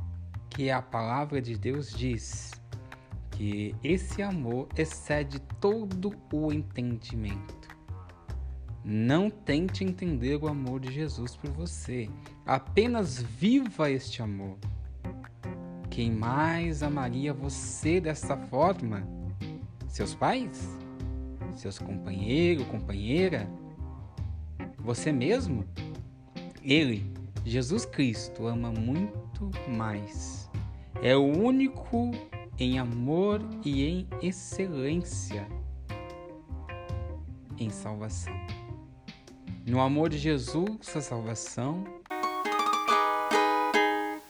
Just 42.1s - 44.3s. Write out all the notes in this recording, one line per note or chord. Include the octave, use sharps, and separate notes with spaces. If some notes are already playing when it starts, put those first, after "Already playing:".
Already playing: D#4 F#4
C#6
D#4 G#4
D#6
D6
D#6
D6
D#4 G#4 B4 D#5 D6
D#4 G#4 B4
D#4 G#4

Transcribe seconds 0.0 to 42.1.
que é a palavra de Deus, diz que esse amor excede todo o entendimento. Não tente entender o amor de Jesus por você. Apenas viva este amor. Quem mais amaria você dessa forma? Seus pais? Seus companheiros, companheira? Você mesmo? Ele, Jesus Cristo, ama muito mais. É o único em amor e em excelência em salvação. No amor de Jesus, a salvação,